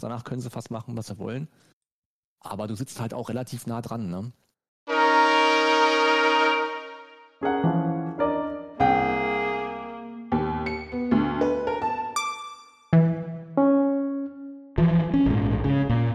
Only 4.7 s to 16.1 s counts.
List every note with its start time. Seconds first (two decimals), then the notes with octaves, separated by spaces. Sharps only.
4.90 C#4 D#4 A#4
7.41 C#4 G#4 A#4 F#5
7.64 E3 F3 C#4
8.18 D4 A#4 D5 D#5
8.80 C2 A#3 G#4 G5
10.32 D#2
10.66 C#7
10.92 B3
11.11 D2
11.41 B4
11.67 A#4
11.82 A5
12.16 D6
12.93 E3
13.57 C#4
14.78 E3 F3
15.14 C#4
15.26 A#1 G#2
15.64 C#3
15.90 A#2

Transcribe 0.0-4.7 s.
Danach können sie fast machen, was sie wollen. Aber du sitzt halt auch relativ nah dran, ne?